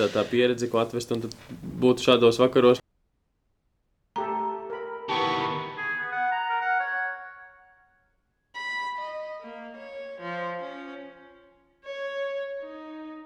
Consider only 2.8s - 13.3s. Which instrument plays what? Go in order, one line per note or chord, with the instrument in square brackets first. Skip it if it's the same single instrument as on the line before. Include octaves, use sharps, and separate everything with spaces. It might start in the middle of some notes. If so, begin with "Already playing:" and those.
[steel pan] A3 G4 A4 [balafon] A#5
[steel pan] A#4 B5
[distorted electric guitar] D#3 E3 [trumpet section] B3 C#6 [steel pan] G4 [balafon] A5
[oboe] G#4
B3
F#5
A#5
A#4
F#5
C#5
[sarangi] B5
D#5
A#3
C#5
F3
C#4
[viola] C#5
D#4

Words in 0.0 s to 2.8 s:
tā, tā pieredze, ko atvest, un būtu šādos vakaros